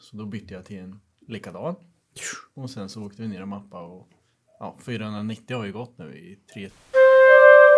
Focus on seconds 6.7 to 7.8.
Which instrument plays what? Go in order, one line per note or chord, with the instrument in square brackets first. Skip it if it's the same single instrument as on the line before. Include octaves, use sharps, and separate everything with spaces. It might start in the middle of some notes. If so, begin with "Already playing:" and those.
[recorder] C5
[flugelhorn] D5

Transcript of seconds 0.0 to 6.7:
så då bytte jag till en likadan. Och sen så åkte vi ner och mappade och ja, 490 har ju gått nu i tre